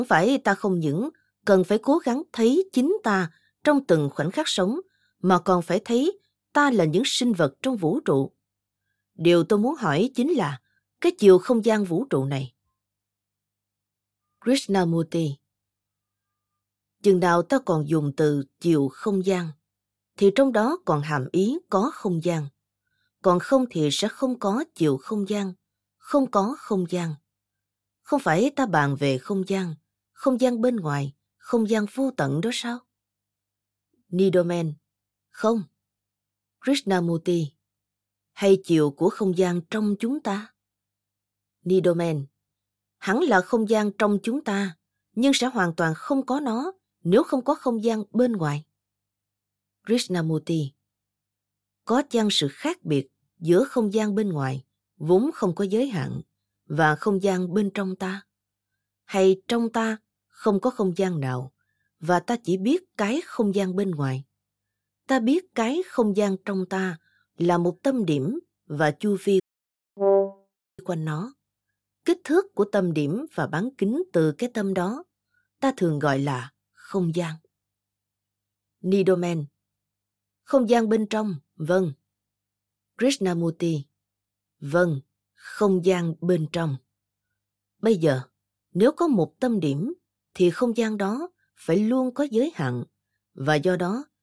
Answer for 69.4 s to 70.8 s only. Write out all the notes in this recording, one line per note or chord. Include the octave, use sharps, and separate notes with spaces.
G3